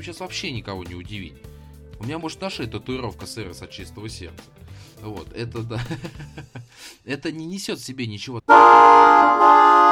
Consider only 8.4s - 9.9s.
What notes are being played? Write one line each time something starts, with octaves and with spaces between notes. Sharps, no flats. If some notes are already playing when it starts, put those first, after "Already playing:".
D4 F4 G#4 A#4
D4 F4 G#4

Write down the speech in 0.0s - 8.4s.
сейчас вообще никого не удивить. У меня может на шее татуировка сервис от чистого сердца. Вот, это да. это не несет в себе ничего